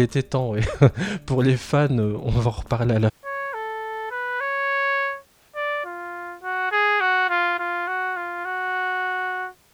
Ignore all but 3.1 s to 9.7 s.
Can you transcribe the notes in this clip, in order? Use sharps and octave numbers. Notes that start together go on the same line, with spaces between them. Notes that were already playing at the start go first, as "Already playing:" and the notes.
C#5
A4
B4
C#5
D5
F4
F#4
G#4
F#4
F4
F4
F#4
F4
F#4